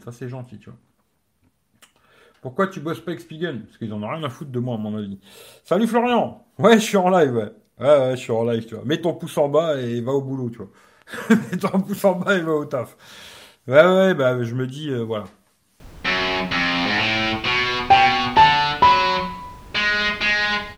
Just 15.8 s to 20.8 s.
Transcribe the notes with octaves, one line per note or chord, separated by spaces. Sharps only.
F#2
F2
G#2
A2
B2
B2 G5
D3 A5
F#3 B5
G#3
G#3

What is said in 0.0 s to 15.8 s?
Ça, c'est gentil, tu vois. Pourquoi tu bosses pas avec Spigen Parce qu'ils en ont rien à foutre de moi, à mon avis. Salut Florian Ouais, je suis en live, ouais. Ouais, ouais, je suis en live, tu vois. Mets ton pouce en bas et va au boulot, tu vois. Mets ton pouce en bas et va au taf. Ouais, ouais, bah, je me dis, euh, voilà.